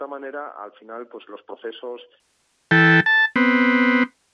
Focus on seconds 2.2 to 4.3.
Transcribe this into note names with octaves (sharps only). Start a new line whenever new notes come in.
E3 A4 G5
A5
B3 C4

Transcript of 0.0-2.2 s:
manera, al final, pues los procesos